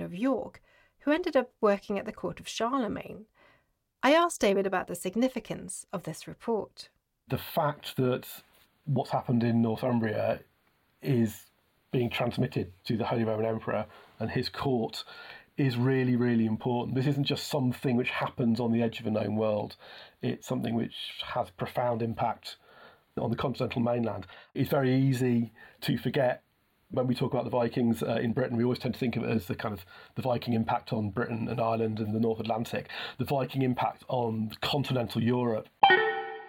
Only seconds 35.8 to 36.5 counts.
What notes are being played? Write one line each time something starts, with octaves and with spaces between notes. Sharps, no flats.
G5
F#4
A4